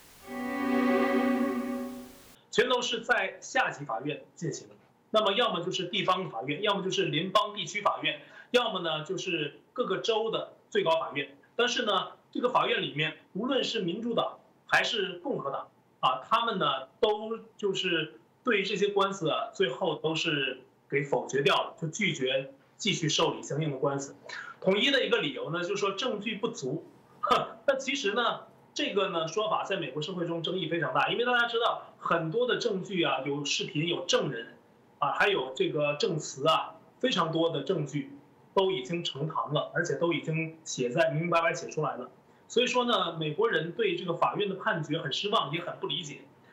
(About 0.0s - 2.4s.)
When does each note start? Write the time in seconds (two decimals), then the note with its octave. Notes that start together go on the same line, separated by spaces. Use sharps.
0.23 B3 C#4 F#4 G4 C#5